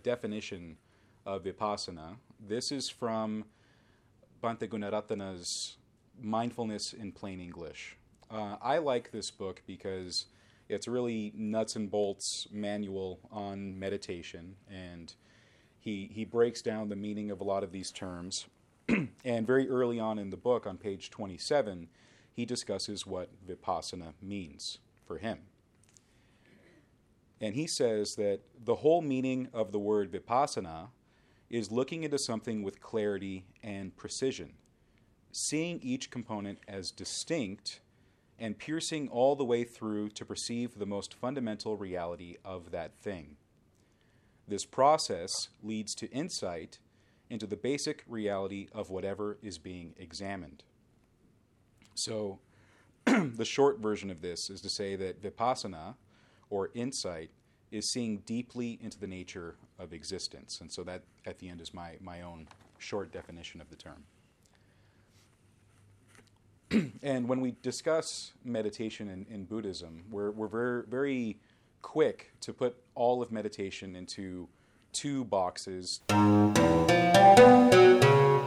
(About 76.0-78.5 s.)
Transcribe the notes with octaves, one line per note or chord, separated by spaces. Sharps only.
G#2
E2
F3
G3
B3
F#3
C#3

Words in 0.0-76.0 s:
definition of vipassana. This is from Bhante Gunaratana's Mindfulness in Plain English. Uh, I like this book because it's really nuts and bolts manual on meditation, and he he breaks down the meaning of a lot of these terms. and very early on in the book, on page 27, he discusses what vipassana means for him. And he says that the whole meaning of the word vipassana is looking into something with clarity and precision, seeing each component as distinct and piercing all the way through to perceive the most fundamental reality of that thing. This process leads to insight into the basic reality of whatever is being examined. So, the short version of this is to say that vipassana, or insight, is seeing deeply into the nature of existence. And so, that at the end is my, my own short definition of the term. and when we discuss meditation in, in Buddhism, we're, we're very, very quick to put all of meditation into two boxes,